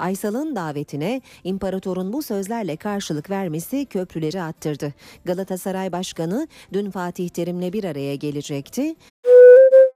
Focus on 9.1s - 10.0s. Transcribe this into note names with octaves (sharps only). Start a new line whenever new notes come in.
B4
C5
C5